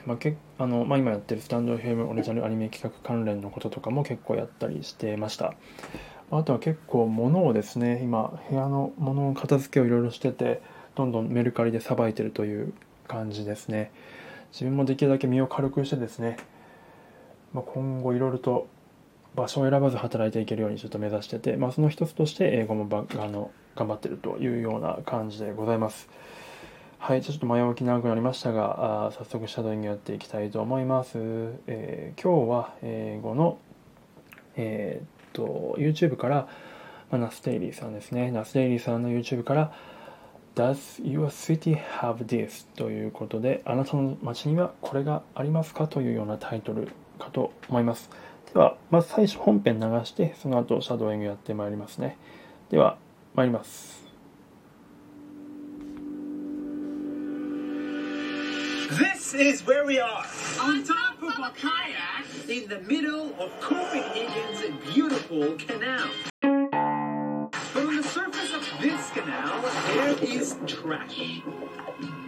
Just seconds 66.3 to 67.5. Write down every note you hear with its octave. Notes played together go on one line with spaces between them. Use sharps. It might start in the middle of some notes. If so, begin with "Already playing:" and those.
C#4
D2 D3 A5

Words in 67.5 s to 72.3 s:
But on the surface of this canal, there is trash.